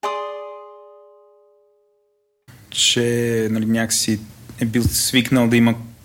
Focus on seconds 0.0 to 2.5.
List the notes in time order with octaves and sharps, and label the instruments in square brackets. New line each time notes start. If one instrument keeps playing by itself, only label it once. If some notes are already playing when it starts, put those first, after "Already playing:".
[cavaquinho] G#4 D5 C6 D#6